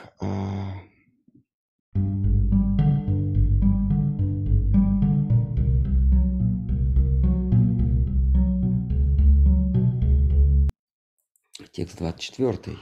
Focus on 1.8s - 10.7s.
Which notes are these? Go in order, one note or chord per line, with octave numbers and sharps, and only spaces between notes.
G2
G#1
G3
D3
G2
G#1
G3
D3
G2
G#1
G3
D3
A#2
C2
C2
F#3
A#2
C2
C2
F#3
A#2
C2
C2
F#3
B2
C#2
C#2
F#3
B2
C#2
C#2